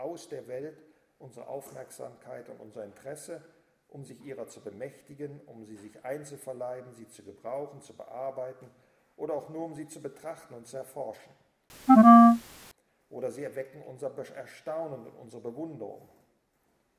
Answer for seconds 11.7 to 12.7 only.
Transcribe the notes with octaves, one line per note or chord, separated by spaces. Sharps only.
C4
A3
A#3